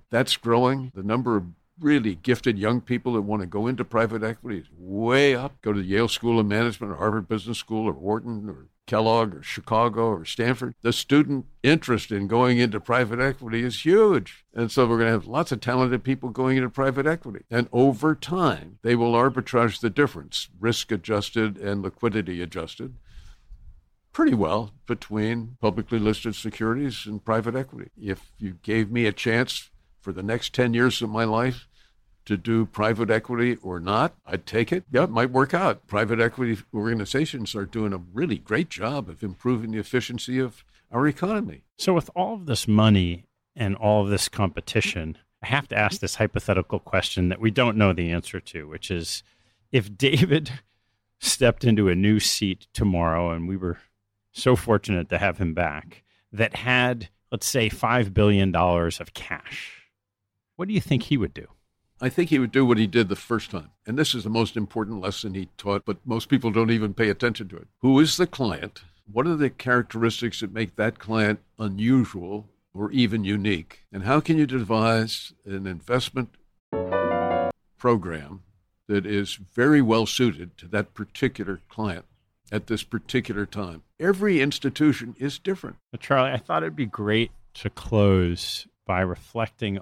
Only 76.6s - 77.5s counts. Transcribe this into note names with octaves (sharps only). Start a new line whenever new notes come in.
F#2 A4 C#5
B4 D5
F3 B3
F5
F#5
C#5 F5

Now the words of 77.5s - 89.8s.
program that is very well suited to that particular client at this particular time? Every institution is different. But Charley, I thought it'd be great to close by reflecting